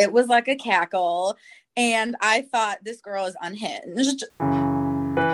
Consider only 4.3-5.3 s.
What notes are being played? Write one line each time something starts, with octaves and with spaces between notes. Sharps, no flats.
F#2 C#3 E3
E3 B4